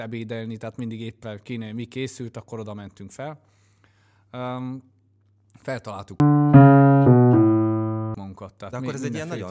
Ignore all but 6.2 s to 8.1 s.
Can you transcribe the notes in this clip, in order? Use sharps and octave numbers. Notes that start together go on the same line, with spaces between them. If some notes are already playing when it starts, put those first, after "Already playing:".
Already playing: D3
C#3
B2
A2